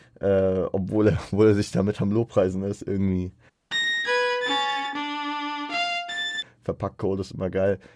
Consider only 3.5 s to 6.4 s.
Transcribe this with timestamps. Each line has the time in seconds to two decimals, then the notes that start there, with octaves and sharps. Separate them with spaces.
3.72 A#6
4.06 B4 G#6
4.42 C#4 A6
4.94 D4
5.71 F5
6.09 A6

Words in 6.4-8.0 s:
verpackt Cole ist immer geil.